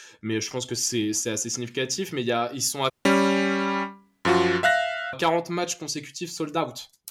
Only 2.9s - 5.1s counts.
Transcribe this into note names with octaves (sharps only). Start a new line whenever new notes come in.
G3 C#4
F#2 F3 F4 F#4
E5 F5 F#6 A#6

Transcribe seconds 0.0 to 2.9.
mais je pense que c'est, c'est assez significatif, mais il y a, ils sont à